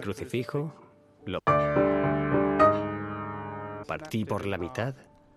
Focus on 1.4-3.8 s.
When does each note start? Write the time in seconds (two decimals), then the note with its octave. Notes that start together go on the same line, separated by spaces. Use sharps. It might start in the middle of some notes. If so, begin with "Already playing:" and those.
1.47 D2 D5 D6
1.76 D3 G3
2.04 D2
2.32 D3 G3
2.59 G#2 D#5 D#6